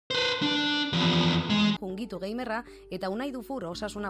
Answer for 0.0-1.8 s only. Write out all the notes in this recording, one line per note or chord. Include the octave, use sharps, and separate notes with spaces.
B4 C5
D4
E2 F3
G#3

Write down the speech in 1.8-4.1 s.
jungitu geimerra eta unai dufur osasuna